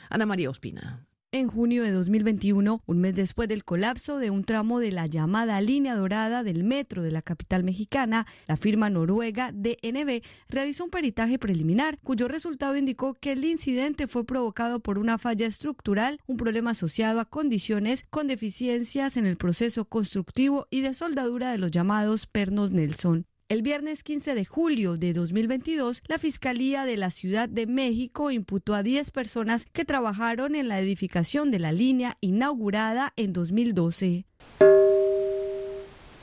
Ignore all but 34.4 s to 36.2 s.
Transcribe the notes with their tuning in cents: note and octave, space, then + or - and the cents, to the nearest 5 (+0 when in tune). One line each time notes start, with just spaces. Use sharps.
G4 +0 D#5 +0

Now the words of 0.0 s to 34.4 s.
Ana María Ospina. En junio de 2021, un mes después del colapso de un tramo de la llamada línea dorada del metro de la capital mexicana, la firma noruega DNB realizó un peritaje preliminar cuyo resultado indicó que el incidente fue provocado por una falla estructural, un problema asociado a condiciones con deficiencias en el proceso constructivo y de soldadura de los llamados pernos Nelson. El viernes 15 de julio de 2022, la Fiscalía de la Ciudad de México imputó a 10 personas que trabajaron en la edificación de la línea inaugurada en 2012.